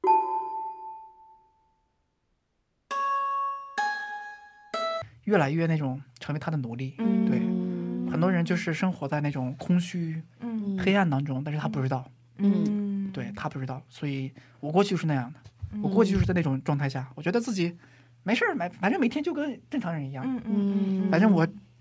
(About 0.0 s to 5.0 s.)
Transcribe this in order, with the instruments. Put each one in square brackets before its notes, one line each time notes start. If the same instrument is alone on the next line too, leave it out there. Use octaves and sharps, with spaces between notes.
[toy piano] F#4 A5
[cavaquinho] C#5
G#5
E5